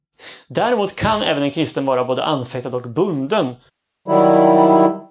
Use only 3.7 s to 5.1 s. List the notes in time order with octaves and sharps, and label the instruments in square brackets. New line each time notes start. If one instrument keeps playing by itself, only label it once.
[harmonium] D#3 F#3 G3 E4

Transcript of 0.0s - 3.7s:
Däremot kan även en kristen vara både anfäktad och bunden